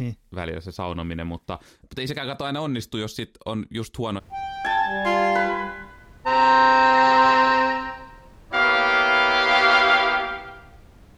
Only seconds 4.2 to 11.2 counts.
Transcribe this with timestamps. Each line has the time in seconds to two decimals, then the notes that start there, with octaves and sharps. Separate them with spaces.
4.33 G5
4.65 G#5 A5
4.85 G3
5.05 F4
5.35 B4
6.27 C4 A#5
8.52 A#3 B3 E4 G4 C#5 F5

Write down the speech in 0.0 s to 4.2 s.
niin. välillä se saunominen, mutta, mutta ei sekään kato aina onnistu, jos sit on just huono